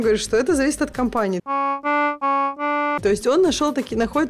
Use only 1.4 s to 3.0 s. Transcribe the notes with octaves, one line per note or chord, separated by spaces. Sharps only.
C#4
D4
C#4
D4